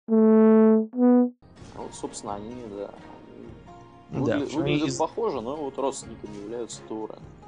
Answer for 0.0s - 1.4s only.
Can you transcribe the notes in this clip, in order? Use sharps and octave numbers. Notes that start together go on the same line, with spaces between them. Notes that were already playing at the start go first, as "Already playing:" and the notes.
A3
B3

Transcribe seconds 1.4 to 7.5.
Вот, собственно, они, да, они да, выгля- выглядят из... похоже, но вот родственниками являются таураны.